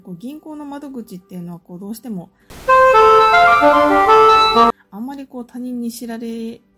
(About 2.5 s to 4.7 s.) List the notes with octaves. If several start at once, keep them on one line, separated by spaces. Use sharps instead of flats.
C5
A4
E6
F5
D6
D4
C6
G4
A4
E6
A#3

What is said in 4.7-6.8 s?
あんまりこう他人に知られ